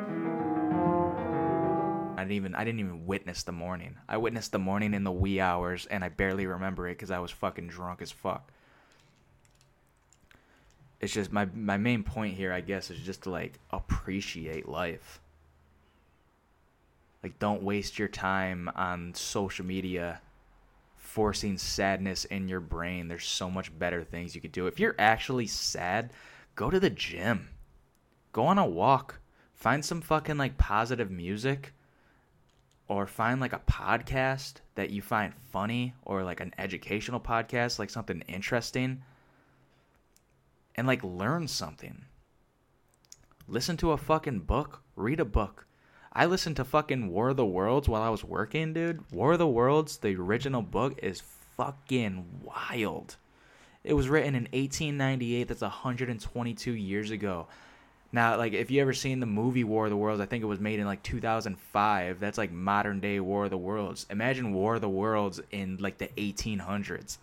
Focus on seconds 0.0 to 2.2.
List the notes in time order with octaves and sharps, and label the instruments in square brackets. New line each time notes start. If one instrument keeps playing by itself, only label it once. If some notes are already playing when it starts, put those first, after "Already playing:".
Already playing: [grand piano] G3 G#3 B3
E3
[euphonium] E3 [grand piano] A#3
[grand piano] G#2
G#2
[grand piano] F2 [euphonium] F3
[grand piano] F2
F#1
[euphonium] E3 [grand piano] A#3
[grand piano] C#3
F#3
G3
G3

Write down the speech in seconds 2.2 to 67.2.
I didn't even I didn't even witness the morning. I witnessed the morning in the wee hours and I barely remember it cuz I was fucking drunk as fuck it's just my my main point here, I guess, is just to like appreciate life. Like, don't waste your time on social media forcing sadness in your brain. There's so much better things you could do. If you're actually sad, go to the gym, go on a walk, find some fucking like positive music, or find like a podcast that you find funny, or like an educational podcast, like something interesting and like learn something. Listen to a fucking book, read a book. I listened to fucking War of the Worlds while I was working, dude. War of the Worlds, the original book, is fucking wild. It was written in 1898. That's 122 years ago. Now, like, if you ever seen the movie War of the Worlds, I think it was made in like 2005. That's like modern day War of the Worlds. Imagine War of the Worlds in like the 1800s.